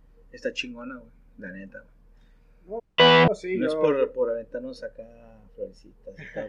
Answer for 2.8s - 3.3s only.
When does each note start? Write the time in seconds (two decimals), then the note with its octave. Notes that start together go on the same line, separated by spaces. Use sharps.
3.00 E2 B4